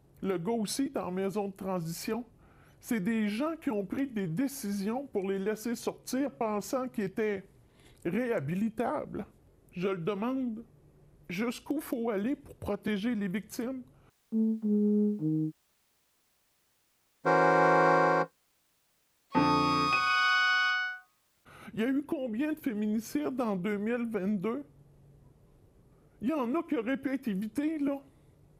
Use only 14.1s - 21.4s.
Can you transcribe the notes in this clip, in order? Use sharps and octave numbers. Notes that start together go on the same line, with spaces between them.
A3
G#3
D#3
E3 C#4 F#4 A#4 C5
F2 D3 C#6 D#6
F#5 D#7